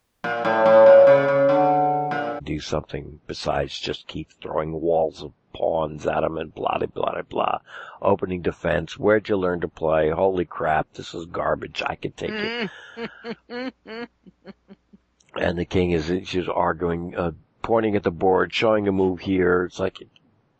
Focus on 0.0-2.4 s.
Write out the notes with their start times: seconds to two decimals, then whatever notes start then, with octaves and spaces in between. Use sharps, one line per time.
0.24 A#2
0.45 A2
0.66 A2
0.86 A#2
1.07 C#3
1.28 C#3
1.49 D3
2.11 A#2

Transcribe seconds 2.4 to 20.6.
do something besides just keep throwing walls of pawns at him and blah blah blah blah. Opening defense. Where'd you learn to play? Holy crap! This is garbage. I can take it. and the king is she's arguing, uh, pointing at the board, showing a move here. It's like